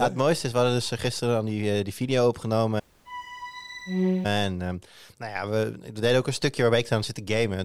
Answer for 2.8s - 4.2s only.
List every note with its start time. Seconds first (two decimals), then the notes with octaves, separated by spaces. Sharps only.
3.03 B5
3.45 B6
3.85 F#3